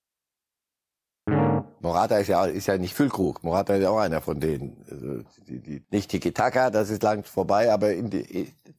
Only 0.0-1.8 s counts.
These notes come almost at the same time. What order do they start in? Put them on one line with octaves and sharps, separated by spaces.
G#2 D3 C#4 A#3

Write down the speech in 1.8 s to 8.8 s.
Morata ist ja, ist ja nicht Füllkrug. Morata ist ja auch einer von denen. Also die, die, nicht Tiki-Taka, das ist lang vorbei, aber in die,